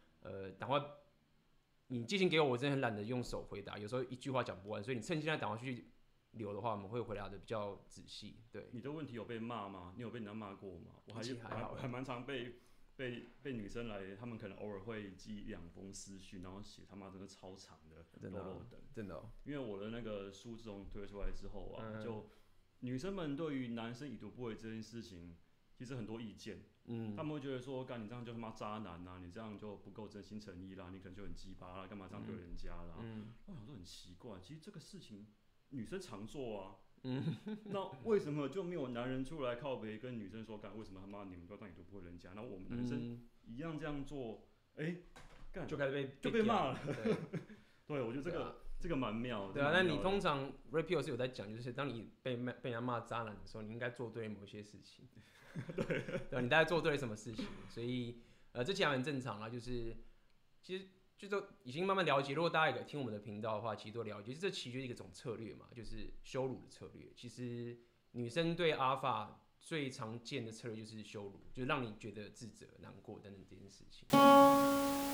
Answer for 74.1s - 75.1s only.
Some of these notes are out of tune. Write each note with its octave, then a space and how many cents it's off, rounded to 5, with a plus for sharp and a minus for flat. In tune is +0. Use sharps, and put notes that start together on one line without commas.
C#4 +10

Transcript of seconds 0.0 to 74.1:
呃，等会你寄信给我，我真的很懒得用手回答，有时候一句话讲不完，所以你趁现在等会去留的话，我们会回答的比较仔细。对，你的问题有被骂吗？你有被人家骂过吗？我还是还好，还蛮常被。被被女生来，他们可能偶尔会寄两封私讯，然后写他妈真的超长的，真的、哦，真的、哦。因为我的那个书自从推出来之后啊，嗯、就女生们对于男生已读不回这件事情，其实很多意见。嗯，他们会觉得说，干你这样就他妈渣男呐、啊，你这样就不够真心诚意啦，你可能就很鸡巴啦，干嘛这样对人家啦？嗯，我想说很奇怪，其实这个事情女生常做啊。嗯，那为什么就没有男人出来靠北跟女生说干？为什么他妈你们都当你都不会人家？那我们男生一样这样做，哎、欸，干就开始被就被骂了。对，对，我觉得这个、啊、这个蛮妙的。对啊，那你通常 Rapio 是有在讲，就是当你被骂被人家骂渣男的时候，你应该做对某些事情。对，对，你大概做对了什么事情？所以呃，这其实很正常啊，就是其实。就都已经慢慢了解，如果大家也听我们的频道的话，其实都了解，这其实就是一个种策略嘛，就是羞辱的策略。其实女生对阿法最常见的策略就是羞辱，就是让你觉得自责、难过等等这件事情。